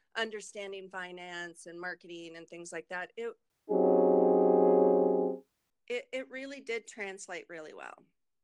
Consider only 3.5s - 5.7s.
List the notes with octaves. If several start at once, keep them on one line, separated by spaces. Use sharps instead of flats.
F#3 C4 C#4 D#4 G4 G#4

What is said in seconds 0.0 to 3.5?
understanding finance and marketing and things like that it